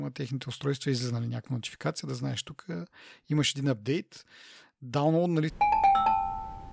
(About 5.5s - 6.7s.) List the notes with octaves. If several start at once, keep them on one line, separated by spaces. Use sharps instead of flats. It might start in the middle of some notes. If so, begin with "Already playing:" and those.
G#5
A5
G5
E6
A5